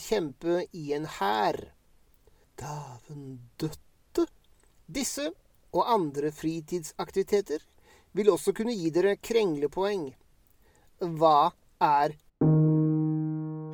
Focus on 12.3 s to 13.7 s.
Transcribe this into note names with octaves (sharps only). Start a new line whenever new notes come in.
D#3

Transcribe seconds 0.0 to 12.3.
kjempe i en hær. Daven døtte! Disse og andre fritidsaktiviteter vil også kunne gi dere krenglepoeng. Hva er